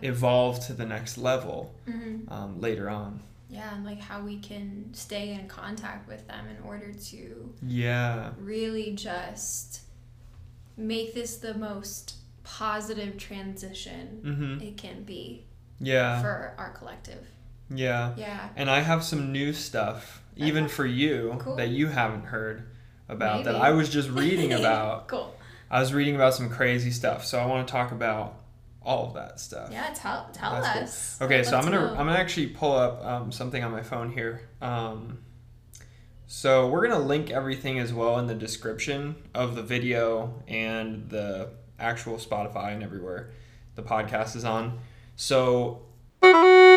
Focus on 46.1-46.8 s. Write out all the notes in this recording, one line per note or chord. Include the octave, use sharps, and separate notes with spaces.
F#4
E4
F#4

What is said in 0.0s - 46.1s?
evolve to the next level hmm um, later on. Yeah, and like how we can stay in contact with them in order to Yeah. really just make this the most positive transition Mm-hmm. it can be Yeah. for our collective. yeah. Yeah. And I have some new stuff, even for you, Cool. that you haven't heard about that I was just reading about. cool. I was reading about some crazy stuff, so I want to talk about all of that stuff. Yeah, tell tell That's cool. us. Okay, I'd so I'm gonna know. I'm gonna actually pull up um, something on my phone here. Um, so we're gonna link everything as well in the description of the video and the actual Spotify and everywhere the podcast is on. So